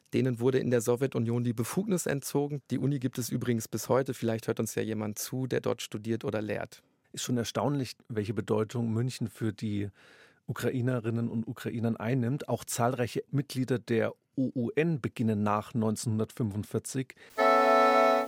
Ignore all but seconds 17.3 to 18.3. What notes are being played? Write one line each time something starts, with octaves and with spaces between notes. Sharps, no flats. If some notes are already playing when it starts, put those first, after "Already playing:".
B3 C#4 A4 E5